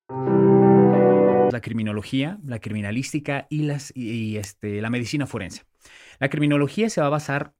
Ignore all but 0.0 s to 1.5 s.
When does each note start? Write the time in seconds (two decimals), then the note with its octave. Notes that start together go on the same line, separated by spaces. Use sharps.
0.09 C3
0.26 E3 G3
0.43 C3
0.60 E3 G3
0.76 B3
0.93 D4 F#4 B4
1.10 B3
1.26 D4 F#4 B4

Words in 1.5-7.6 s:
la criminología, la criminalística y, las, y, este, la medicina forense. La criminología se va a basar